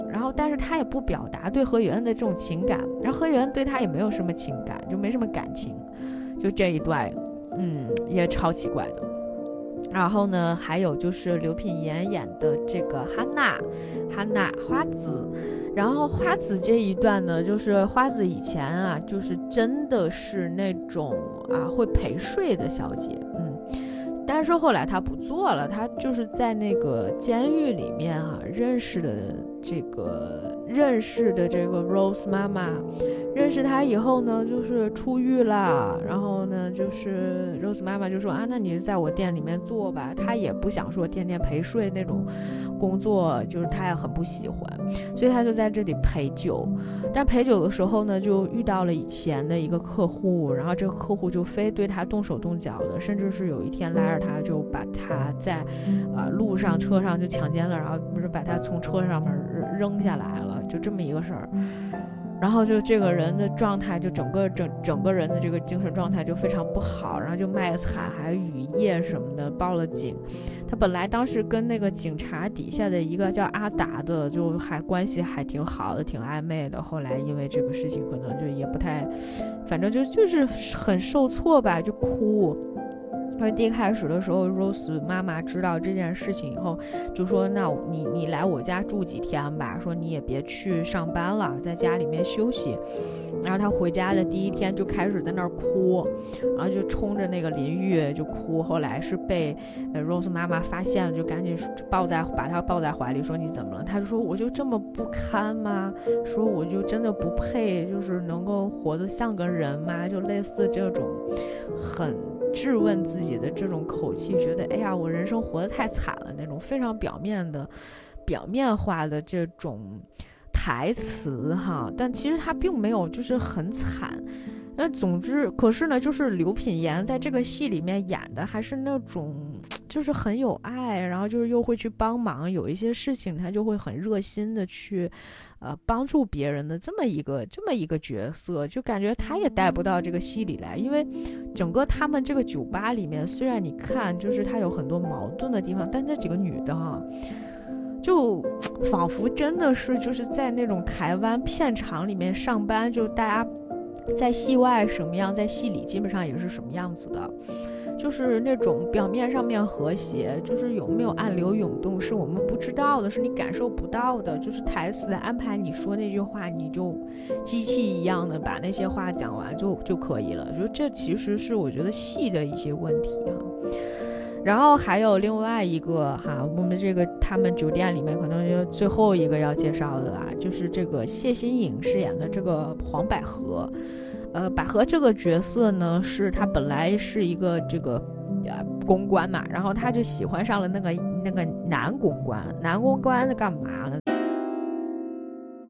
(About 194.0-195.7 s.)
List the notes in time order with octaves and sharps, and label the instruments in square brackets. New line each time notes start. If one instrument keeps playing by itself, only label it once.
[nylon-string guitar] A#3 C4 D#4 E4 F#4 G4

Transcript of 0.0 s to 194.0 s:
然后，但是他也不表达对何雨恩的这种情感，然后何雨恩对他也没有什么情感，就没什么感情。就这一段，嗯，也超奇怪的。然后呢，还有就是刘品言演的这个哈娜，哈娜花子。然后花子这一段呢，就是花子以前啊，就是真的是那种啊会陪睡的小姐，嗯。但是后来她不做了，她就是在那个监狱里面啊认识的 这个认识的这个 Rose 妈妈。认识她以后呢，就是出狱了，然后呢，就是 Rose 妈妈就说啊，那你就在我店里面做吧。她也不想说天天陪睡那种工作，就是他也很不喜欢，所以他就在这里陪酒。但陪酒的时候呢，就遇到了以前的一个客户，然后这个客户就非对他动手动脚的，甚至是有一天拉着他就把他在啊路上车上就强奸了，然后不是把他从车上面扔下来了，就这么一个事儿。然后就这个人的状态，就整个整整个人的这个精神状态就非常不好，然后就卖惨，还雨夜什么的，报了警。他本来当时跟那个警察底下的一个叫阿达的，就还关系还挺好的，挺暧昧的。后来因为这个事情，可能就也不太，反正就就是很受挫吧，就哭。因为第一开始的时候，Rose 妈妈知道这件事情以后，就说：“那你你来我家住几天吧，说你也别去上班了，在家里面休息。”然后他回家的第一天就开始在那儿哭，然后就冲着那个淋浴就哭。后来是被 Rose 妈妈发现了，就赶紧 抱在把他抱在怀里说：“你怎么了？”他就说：“我就这么不堪吗？说我就真的不配，就是能够活得像个人吗？就类似这种很。”质问自己的这种口气，觉得哎呀，我人生活得太惨了，那种非常表面的、表面化的这种台词哈，但其实他并没有就是很惨。那总之，可是呢，就是刘品言在这个戏里面演的还是那种，就是很有爱，然后就是又会去帮忙，有一些事情他就会很热心的去，呃，帮助别人的这么一个这么一个角色，就感觉他也带不到这个戏里来，因为整个他们这个酒吧里面，虽然你看就是他有很多矛盾的地方，但这几个女的哈，就仿佛真的是就是在那种台湾片场里面上班，就大家。在戏外什么样，在戏里基本上也是什么样子的，就是那种表面上面和谐，就是有没有暗流涌动是我们不知道的，是你感受不到的。就是台词安排你说那句话，你就机器一样的把那些话讲完就就可以了。就这其实是我觉得戏的一些问题哈。然后还有另外一个哈，我们这个他们酒店里面可能就最后一个要介绍的啦，就是这个谢欣颖饰演的这个黄百合。呃，百合这个角色呢，是她本来是一个这个呃公关嘛，然后她就喜欢上了那个那个男公关，男公关在干嘛呢？